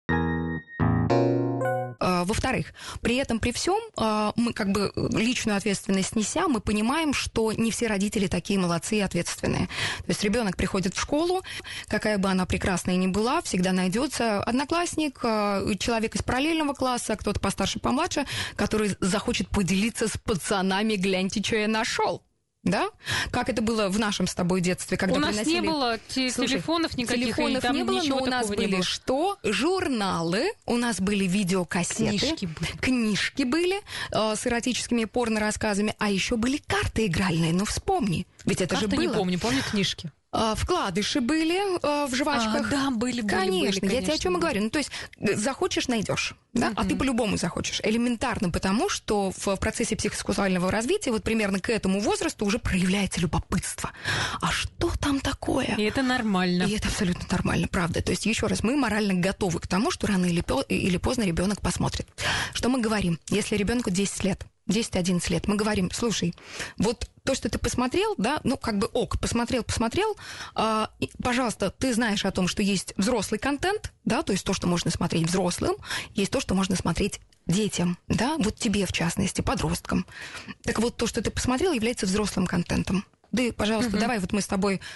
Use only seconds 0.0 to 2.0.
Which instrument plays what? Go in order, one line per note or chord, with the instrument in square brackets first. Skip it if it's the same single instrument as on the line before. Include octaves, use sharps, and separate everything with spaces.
[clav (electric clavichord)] E2 A#4 G#5 [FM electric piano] A#6
[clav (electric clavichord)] A1 E2
[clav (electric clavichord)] B2 [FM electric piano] C#4 F4 A#4
[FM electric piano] C5 F#5